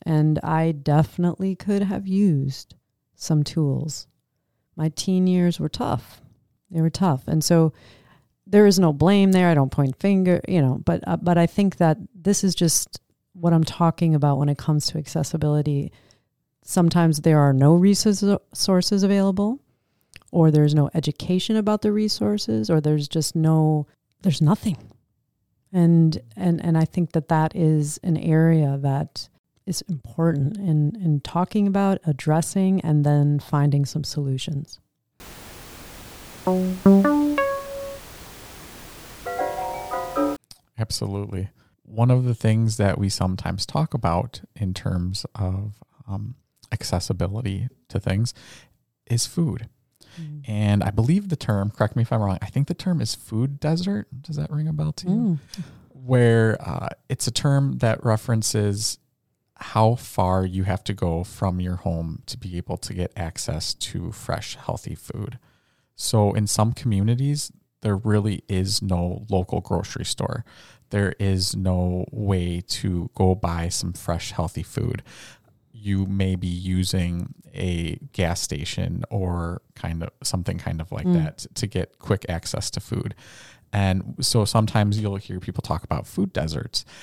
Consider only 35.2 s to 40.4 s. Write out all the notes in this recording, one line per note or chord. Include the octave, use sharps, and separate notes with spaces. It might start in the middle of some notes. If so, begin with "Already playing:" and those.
F#3
G3
D4
C#5
G4 B4 F5
F4 G4 C5 D5 F5 F#5
F#5 A#5
G#5
F#4 C5 F5 F#5 B5 D#6
D4 F4 A4 C#5 D#6 E6